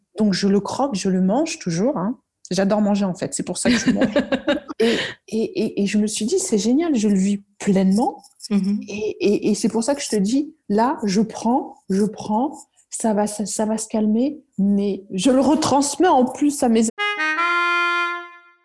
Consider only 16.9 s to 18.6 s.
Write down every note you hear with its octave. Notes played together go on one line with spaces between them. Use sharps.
G#4
D#4
F4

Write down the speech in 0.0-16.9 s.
Donc je le croque, je le mange toujours. Hein. J'adore manger en fait, c'est pour ça que je mange. et, et, et, je me suis dit, c'est génial, je le vis pleinement. Et, et, c'est pour ça que je te dis, là, je prends, je prends, ça va, ça, ça va se calmer, mais je le retransmets en plus à mes